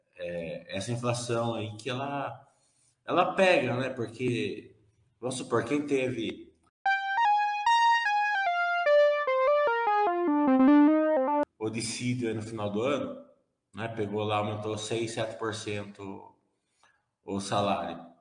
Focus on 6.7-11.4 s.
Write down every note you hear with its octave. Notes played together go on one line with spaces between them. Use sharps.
G5
A#5
G#5
A#5
G#5
G5
F5
D5
C5
D5
A#4
G#4
F4
D4
C4
C4
D4
D#4
C4
D4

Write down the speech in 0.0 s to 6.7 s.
é, essa inflação aí que ela, ela pega, né? Porque, vamos supor, quem teve